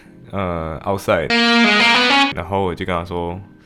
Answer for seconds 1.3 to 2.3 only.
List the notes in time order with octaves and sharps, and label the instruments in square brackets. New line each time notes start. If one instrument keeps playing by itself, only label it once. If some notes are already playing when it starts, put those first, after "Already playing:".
Already playing: [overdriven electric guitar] A#3
G#3
A#3
B3
C#4